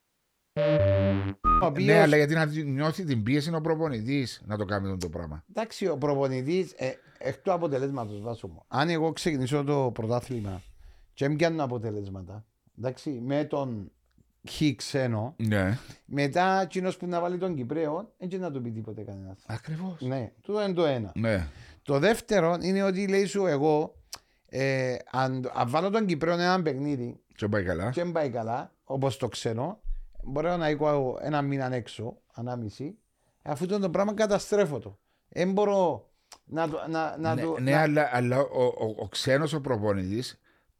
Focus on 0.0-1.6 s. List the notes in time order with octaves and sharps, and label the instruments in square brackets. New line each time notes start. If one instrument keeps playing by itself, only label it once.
[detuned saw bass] D#3 [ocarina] D5
[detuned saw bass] G2
[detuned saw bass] E1 [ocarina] D#6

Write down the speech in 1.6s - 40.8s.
οποίος... ναι, αλλά γιατί να νιώθει την πίεση είναι ο προπονητής να το κάνει το πράγμα. Εντάξει, ο προπονητής, ε, εκ του αποτελέσματος βάσου μου. Αν εγώ ξεκινήσω το πρωτάθλημα και μην πιάνω αποτελέσματα, εντάξει, με τον χ ξένο, Ναι. μετά εκείνος που να βάλει τον Κυπρέο, δεν να του πει τίποτε κανένας. Ακριβώς. Ναι, τούτο είναι το ένα. Ναι. Το δεύτερο είναι ότι λέει σου εγώ, ε, αν, αν βάλω τον Κυπρέο ένα παιχνίδι Και πάει καλά. και δεν πάει καλά, όπως το ξένο, μπορώ να έχω ένα μήνα έξω, ανάμιση, αφού το, το πράγμα καταστρέφω το. Δεν μπορώ να, το- να, να ναι, το... ναι, να- αλλά, αλλά ο, ο, ο ξένος ο προπονητής,